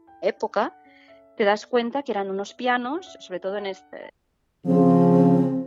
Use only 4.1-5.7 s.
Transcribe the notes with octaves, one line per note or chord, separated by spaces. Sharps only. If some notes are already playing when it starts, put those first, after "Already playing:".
C#3 F3 C4